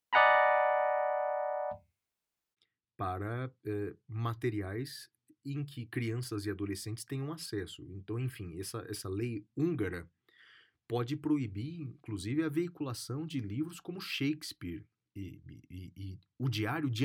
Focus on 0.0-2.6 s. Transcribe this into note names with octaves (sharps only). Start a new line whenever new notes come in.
D5 D#5 F#5 G#5 A#5 B5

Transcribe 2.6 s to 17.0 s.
para é, materiais em que crianças e adolescentes tenham acesso. Então, enfim, essa, essa lei húngara pode proibir, inclusive, a veiculação de livros como Shakespeare e, e, e o diário de